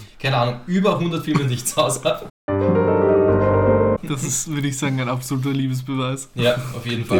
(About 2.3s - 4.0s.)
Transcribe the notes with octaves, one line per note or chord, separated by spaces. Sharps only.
G2 D5
C5
F#3
A#4
D#4 A4
G4
D#4
G4
G1 A#4
C5
G2
A#4
A3 C5
A#4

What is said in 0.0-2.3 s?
keine Ahnung, über 100 Filme nicht zu Hause habe.